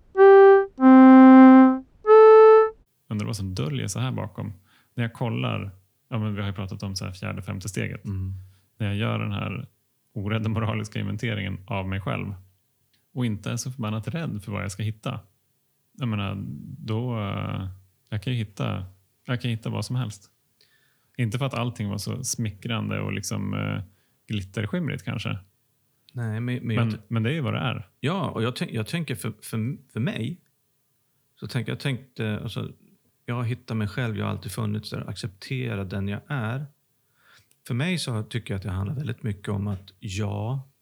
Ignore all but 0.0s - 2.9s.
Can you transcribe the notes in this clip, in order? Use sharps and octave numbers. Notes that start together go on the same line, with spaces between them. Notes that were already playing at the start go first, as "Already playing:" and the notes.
G4
C4
A4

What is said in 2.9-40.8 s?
undrar vad som döljer sig här bakom. När jag kollar, ja, men vi har ju pratat om så här fjärde, femte steget. Mm. När jag gör den här orädda moraliska inventeringen av mig själv och inte är så förbannat rädd för vad jag ska hitta. Jag menar, då, eh, jag kan ju hitta, jag kan hitta vad som helst. Inte för att allting var så smickrande och liksom uh, glitterskimrigt kanske. Nej, men, men, jag, Men, men det är ju vad det är. ja, och jag, jag tänker för, för, för mig, så tänker jag tänkte, alltså, jag har hittat mig själv, jag har alltid funnits där, acceptera den jag är. För mig så tycker jag att det handlar väldigt mycket om att jag